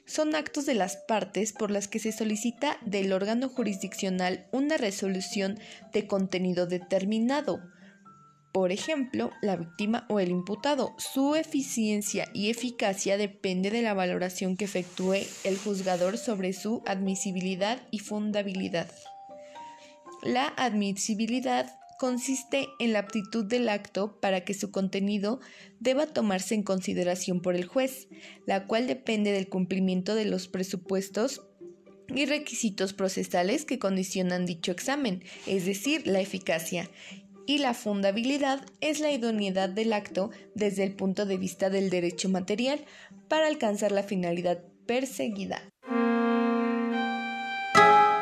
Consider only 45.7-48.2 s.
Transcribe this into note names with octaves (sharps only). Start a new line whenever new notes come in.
A#3 C4
G5
G#4 E5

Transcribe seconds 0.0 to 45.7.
son actos de las partes por las que se solicita del órgano jurisdiccional una resolución de contenido determinado. Por ejemplo, la víctima o el imputado. Su eficiencia y eficacia depende de la valoración que efectúe el juzgador sobre su admisibilidad y fundabilidad. La admisibilidad consiste en la aptitud del acto para que su contenido deba tomarse en consideración por el juez, la cual depende del cumplimiento de los presupuestos y requisitos procesales que condicionan dicho examen, es decir, la eficacia. Y la fundabilidad es la idoneidad del acto desde el punto de vista del derecho material para alcanzar la finalidad perseguida,